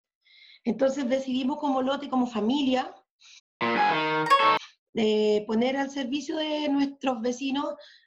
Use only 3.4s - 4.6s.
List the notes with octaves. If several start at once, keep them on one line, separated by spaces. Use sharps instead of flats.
A#2
G2 G#5
D#3
C#5 A#5
D#4 A4